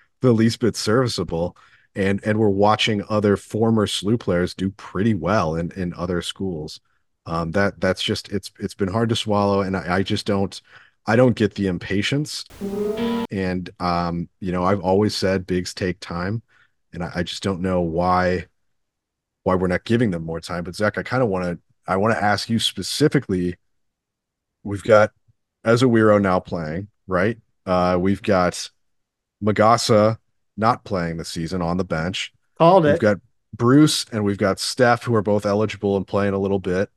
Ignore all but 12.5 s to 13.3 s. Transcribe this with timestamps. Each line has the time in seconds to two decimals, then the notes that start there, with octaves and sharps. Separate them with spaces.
12.61 G3
12.72 G#3
12.84 A3
12.97 G2 A#3